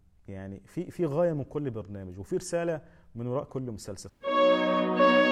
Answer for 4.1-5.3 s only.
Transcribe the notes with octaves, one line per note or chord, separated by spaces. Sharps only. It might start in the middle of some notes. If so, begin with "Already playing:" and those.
F#3 B3 D#4 C#5
C#5